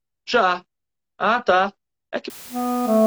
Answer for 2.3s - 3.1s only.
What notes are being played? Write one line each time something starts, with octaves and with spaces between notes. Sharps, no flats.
B3
A3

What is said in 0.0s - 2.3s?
Já. Ah, tá. É que